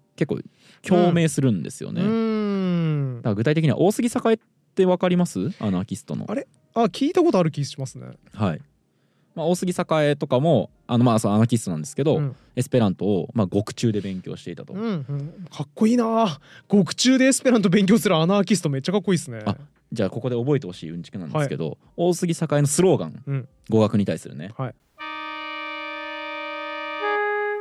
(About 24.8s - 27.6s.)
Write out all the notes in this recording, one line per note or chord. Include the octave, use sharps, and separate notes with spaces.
D#4 D5
G#4